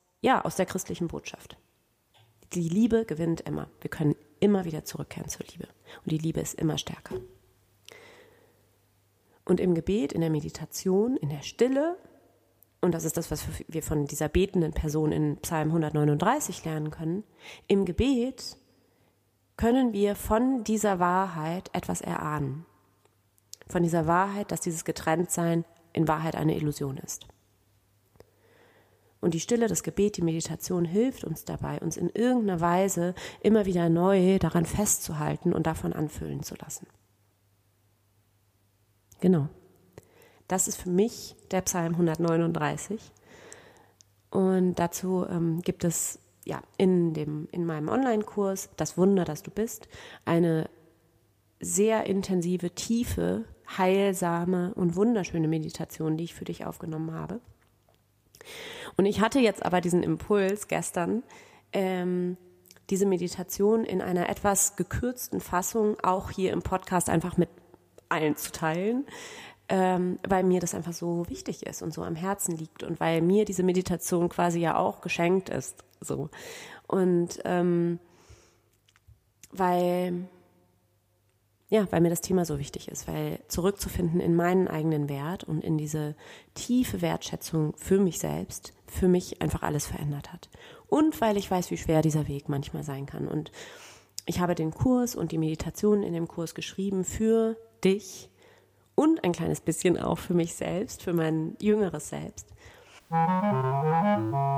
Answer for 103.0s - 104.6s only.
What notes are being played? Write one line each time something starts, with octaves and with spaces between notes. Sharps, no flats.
E3
F#3
G#3
C3
C3
C#3
D#3
E3
G#3
A2
C#3